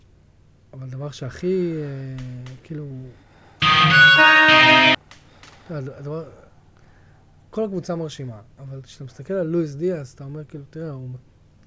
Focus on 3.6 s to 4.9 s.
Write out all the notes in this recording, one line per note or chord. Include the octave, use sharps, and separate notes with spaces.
D#3 F3 D#6
C#5 F#6
D#4
C3 C4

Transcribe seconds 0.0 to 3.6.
אבל הדבר שהכי, אה, כאילו,